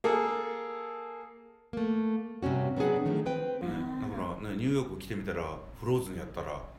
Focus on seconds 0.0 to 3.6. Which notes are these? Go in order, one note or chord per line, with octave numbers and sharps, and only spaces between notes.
A#3 G#4 A4
A3 A#3
G2 C3 G3 C#4 F#4
F#3 B3 C4 D4 G#4 F#5
D#3 F3 A3
C4 B4 G5